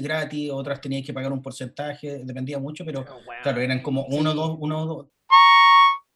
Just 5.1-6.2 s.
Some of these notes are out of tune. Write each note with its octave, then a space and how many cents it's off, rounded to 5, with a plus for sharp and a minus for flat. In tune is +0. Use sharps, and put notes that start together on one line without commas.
A#5 +0 C#6 +0